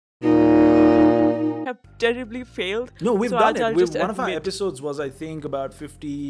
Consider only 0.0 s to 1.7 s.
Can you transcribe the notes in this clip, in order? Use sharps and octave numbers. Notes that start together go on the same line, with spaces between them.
A#2 D#4